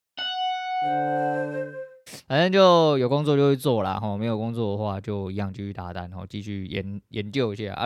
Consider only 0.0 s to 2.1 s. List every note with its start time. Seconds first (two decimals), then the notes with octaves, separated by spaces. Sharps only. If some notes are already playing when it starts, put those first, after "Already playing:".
0.19 F#5
0.84 D3 C5